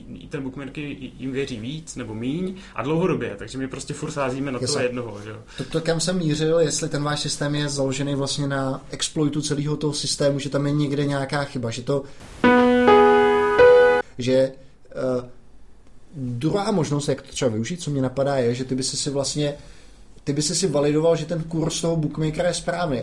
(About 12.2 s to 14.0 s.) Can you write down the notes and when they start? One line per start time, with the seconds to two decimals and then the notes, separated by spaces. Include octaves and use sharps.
12.44 B3
12.87 G#4
13.59 B4